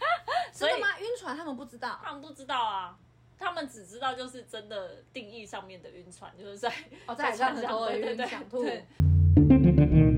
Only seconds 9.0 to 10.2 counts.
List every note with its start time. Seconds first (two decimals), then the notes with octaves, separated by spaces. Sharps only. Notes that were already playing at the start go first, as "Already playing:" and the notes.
Already playing: F2 D3
9.37 D2 D3 D4
9.50 C4
9.64 F3
9.78 D3
9.91 C2 A#2 D#3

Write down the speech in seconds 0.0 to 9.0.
所以真的吗？晕船他们不知道他们不知道啊。他们只知道就是真的定义上面的晕船，就是在哦在海上船很多晕想吐对